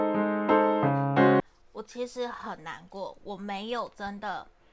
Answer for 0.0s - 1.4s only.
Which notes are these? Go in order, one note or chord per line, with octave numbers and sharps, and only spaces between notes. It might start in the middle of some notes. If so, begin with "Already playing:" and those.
Already playing: G#3 D#4 A4 C5
G#3
D#4 A4 C5
C#3
G#3 C#4 F#4 C5